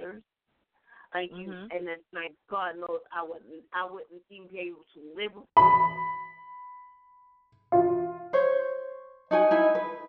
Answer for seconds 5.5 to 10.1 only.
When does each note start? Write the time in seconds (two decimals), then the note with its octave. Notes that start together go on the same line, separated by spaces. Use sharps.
5.57 B5
7.72 F4
8.33 C5 C#5
9.31 D#4 F#4 G#5
9.51 D#4 E4 G#5
9.75 B4